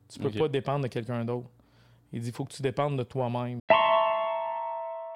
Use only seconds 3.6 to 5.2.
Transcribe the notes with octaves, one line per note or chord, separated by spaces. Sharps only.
E5 A5 A#5 C6 C#6